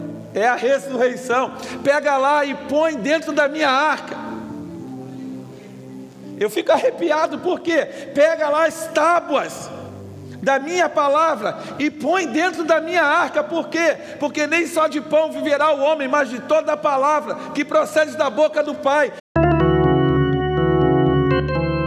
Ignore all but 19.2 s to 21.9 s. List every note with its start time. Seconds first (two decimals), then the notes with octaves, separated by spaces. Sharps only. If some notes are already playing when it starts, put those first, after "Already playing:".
19.36 D2 E4
19.43 F4
19.52 E4
19.60 E3 F#4
19.84 C#3
20.09 D2
20.33 D2
20.57 E3
20.82 C#3
21.06 D2
21.31 D2 C5
21.48 C5
21.55 E3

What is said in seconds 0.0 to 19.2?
é a ressurreição. Pega lá e põe dentro da minha arca. Eu fico arrepiado porque pega lá as tábuas da minha palavra e põe dentro da minha arca, por quê? Porque nem só de pão viverá o homem, mas de toda a palavra que procede da boca do Pai.